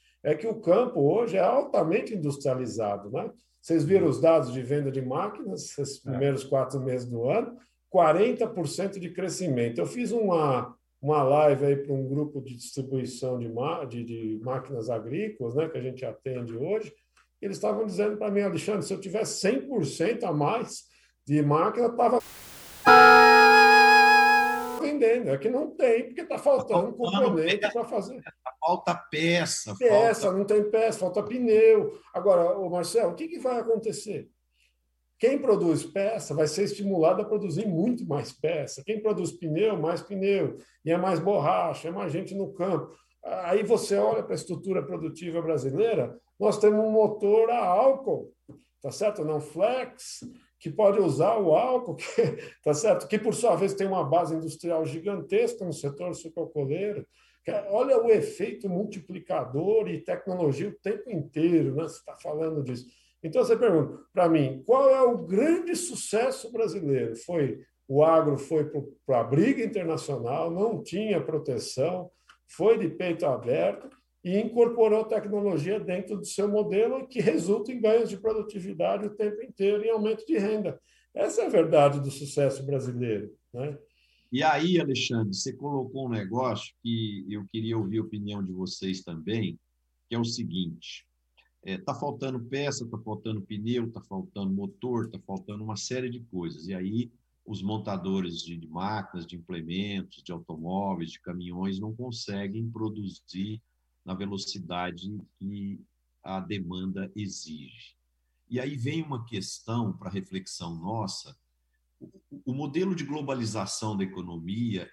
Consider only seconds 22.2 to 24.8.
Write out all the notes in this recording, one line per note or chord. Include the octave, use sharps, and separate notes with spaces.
B3 A4 A#4 G#5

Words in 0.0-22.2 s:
é que o campo hoje é altamente industrializado. Né? Vocês viram os dados de venda de máquinas, esses é. primeiros quatro meses do ano, 40% de crescimento. Eu fiz uma, uma live aí para um grupo de distribuição de, de, de, máquinas agrícolas, né, que a gente atende hoje. Eles estavam dizendo para mim, Alexandre, se eu tivesse 100% a mais de máquina, estava